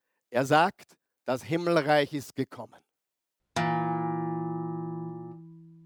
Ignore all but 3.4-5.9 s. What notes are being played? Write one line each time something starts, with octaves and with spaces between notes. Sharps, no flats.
A#2 E3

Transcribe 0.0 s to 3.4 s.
Er sagt, das Himmelreich ist gekommen.